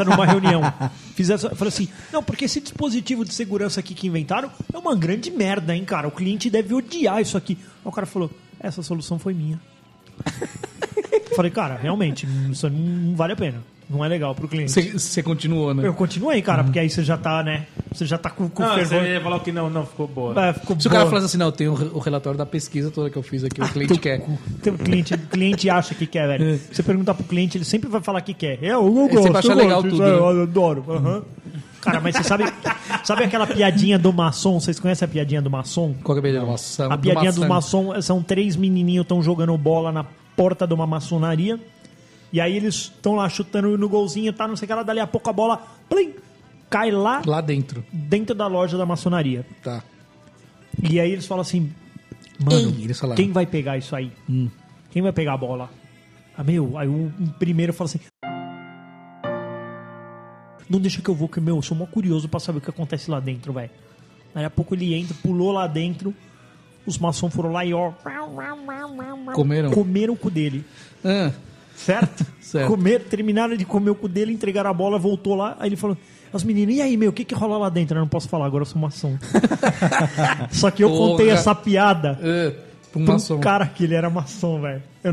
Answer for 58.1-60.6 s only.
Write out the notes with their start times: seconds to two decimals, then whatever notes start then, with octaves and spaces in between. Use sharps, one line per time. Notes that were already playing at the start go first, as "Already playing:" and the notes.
58.23 C3 F3 F5
59.24 A#2 F3 D5